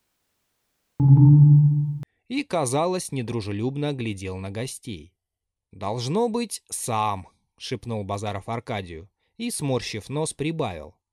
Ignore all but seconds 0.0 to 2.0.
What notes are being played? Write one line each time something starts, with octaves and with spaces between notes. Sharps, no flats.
C#3
C3
D3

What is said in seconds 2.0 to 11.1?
и, казалось, недружелюбно глядел на гостей. «Должно быть, сам»,— шепнул Базаров Аркадию и, сморщив нос, прибавил.